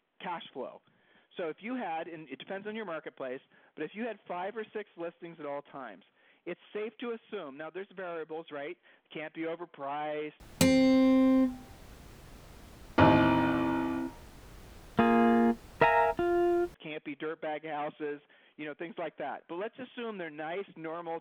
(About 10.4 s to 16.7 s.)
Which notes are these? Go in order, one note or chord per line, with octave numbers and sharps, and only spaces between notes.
C4
A1 D#2 C4 E4
A#3 F4 G#4
A#4 E5 F5 G#5 A#5
F4